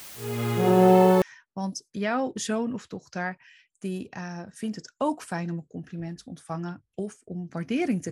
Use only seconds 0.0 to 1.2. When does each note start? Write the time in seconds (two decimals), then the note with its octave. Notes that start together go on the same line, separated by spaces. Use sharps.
0.13 A#2 G#4
0.58 F#3 A4 A5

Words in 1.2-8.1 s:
Want jouw zoon of dochter, die uh, vindt het ook fijn om een compliment te ontvangen of om waardering te